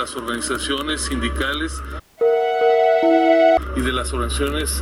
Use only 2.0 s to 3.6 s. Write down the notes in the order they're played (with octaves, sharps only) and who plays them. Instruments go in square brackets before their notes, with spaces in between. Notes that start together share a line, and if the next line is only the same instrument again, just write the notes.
[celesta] A#4 [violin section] E5 F#5
[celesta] A#4
E4